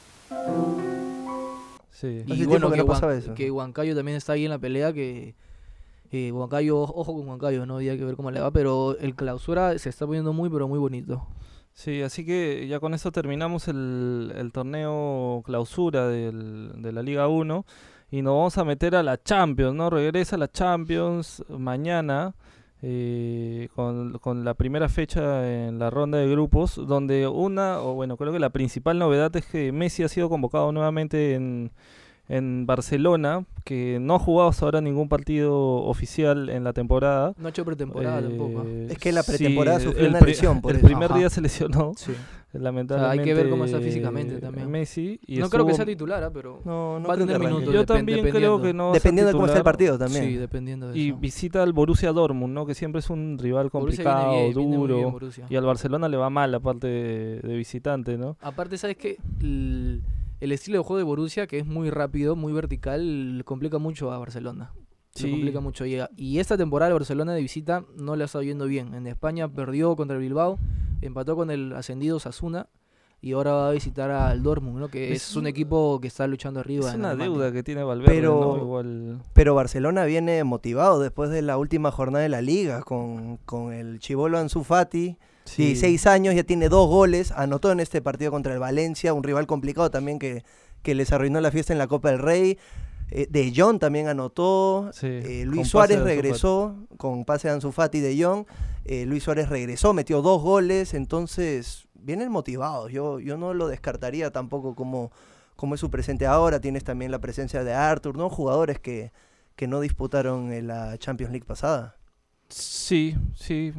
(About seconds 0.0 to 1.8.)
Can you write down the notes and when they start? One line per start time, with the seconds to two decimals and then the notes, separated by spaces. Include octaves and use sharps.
0.31 C4 E5 F5
0.46 C3 E3 F3
0.78 F#4
1.26 B5 C#6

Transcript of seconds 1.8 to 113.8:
Sí. Y bueno, que que, no Huan- pasaba eso. que Huancayo también está ahí en la pelea, que eh, Huancayo, ojo con Huancayo, ¿no? Y hay que ver cómo le va, pero el clausura se está poniendo muy, pero muy bonito. Sí, así que ya con esto terminamos el, el torneo clausura del- de la Liga 1 y nos vamos a meter a la Champions, ¿no? Regresa la Champions mañana eh, con la primera fecha en la ronda de grupos, donde una, o bueno, creo que la principal novedad es que Messi ha sido convocado nuevamente en, en Barcelona, que no ha jugado hasta ahora ningún partido oficial en la temporada. No ha hecho pretemporada tampoco. Eh, Es que la sí, pretemporada sufrió el una lesión, por el eso. primer Ajá. día se lesionó, Sí. lamentablemente. ver cómo está físicamente también. Messi. Y no creo que sea titular, ¿ah? pero No, no Va a que tener minutos. Yo también creo que no Dependiendo de cómo esté el partido también. sí, dependiendo de Y eso. visita al Borussia Dortmund, ¿no? Que siempre es un rival complicado, viene bien, viene muy duro. bien y al Barcelona le va mal, aparte de, de visitante, ¿no? Aparte, ¿sabes qué? El, el estilo de juego de Borussia, que es muy rápido, muy vertical, le complica mucho a Barcelona. Se Sí. complica mucho. Y, y esta temporada el Barcelona de visita no le ha estado yendo bien. En España perdió contra el Bilbao, empató con el ascendido Sasuna y ahora va a visitar al Dortmund, ¿no? que es, Es- un equipo que está luchando arriba. Es en una Alemania. deuda que tiene Valverde, Pero- ¿no? Igual... Pero Barcelona viene motivado después de la última jornada de la liga con, con el chivolo Ansu Fati. Sí. 16 años, ya tiene dos goles, anotó en este partido contra el Valencia, un rival complicado también que, que les arruinó la fiesta en la Copa del Rey. Eh, de Jong también anotó. Sí, Eh, Luis Suárez regresó con pase de Ansu Fati de Jong. Eh, Luis Suárez regresó, metió dos goles, entonces vienen motivados. Yo, yo no lo descartaría tampoco como, como es su presente ahora. Tienes también la presencia de Arthur, ¿no? Jugadores que, que no disputaron en la Champions League pasada. Sí, sí.